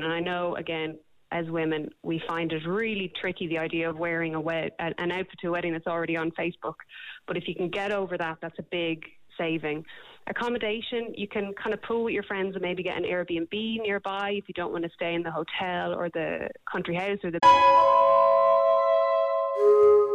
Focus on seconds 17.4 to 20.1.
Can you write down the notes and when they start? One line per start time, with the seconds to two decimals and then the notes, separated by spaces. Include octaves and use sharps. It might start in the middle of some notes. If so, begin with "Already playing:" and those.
17.43 C#5 G#5 B5
17.77 C#5 E5 C6
19.57 G#4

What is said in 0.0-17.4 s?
And I know, again, as women, we find it really tricky the idea of wearing a wed- an outfit to a wedding that's already on Facebook. But if you can get over that, that's a big saving. Accommodation, you can kind of pool with your friends and maybe get an Airbnb nearby if you don't want to stay in the hotel or the country house or the